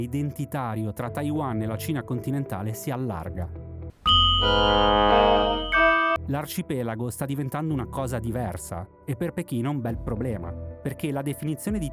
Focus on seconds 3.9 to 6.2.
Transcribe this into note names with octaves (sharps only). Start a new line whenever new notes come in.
F1 B3 D#6 F#7 G7
G#2 B4 F6
A#3 D#4
E4 E5 D6 G6 C#7